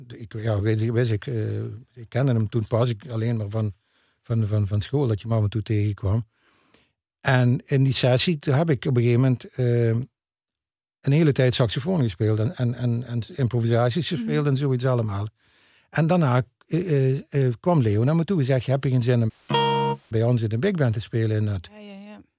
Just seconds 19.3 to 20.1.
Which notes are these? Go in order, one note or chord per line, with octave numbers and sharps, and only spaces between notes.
C#2 A#4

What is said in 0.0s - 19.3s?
Ik, ja, weet, wist ik, eh, ik kende hem toen pas ik alleen maar van, van, van, van school, dat je hem af en toe tegenkwam. En in die sessie toen heb ik op een gegeven moment eh, een hele tijd saxofoon gespeeld en, en, en, en improvisaties gespeeld en zoiets allemaal. En daarna eh, kwam Leo naar me toe en zei, heb je geen zin om